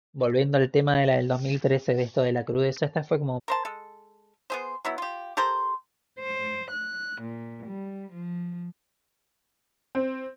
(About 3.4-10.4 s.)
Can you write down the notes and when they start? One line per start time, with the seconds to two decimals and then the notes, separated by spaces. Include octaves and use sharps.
3.48 A#4 C5 A5
3.65 G#3 A4
4.50 B3 G#4 C5
4.85 F#3 B3 E4
4.98 F4 G4
5.37 G4 A4 A#4 C5
6.19 C5
6.71 F#6
7.22 A#2
7.66 G3
8.12 F3
9.95 C4